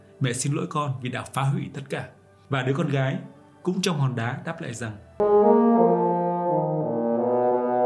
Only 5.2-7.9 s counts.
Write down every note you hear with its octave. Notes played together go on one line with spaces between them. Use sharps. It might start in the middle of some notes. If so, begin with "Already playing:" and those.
Already playing: G#3
A#3
F3
D#3
A#2
B2
B2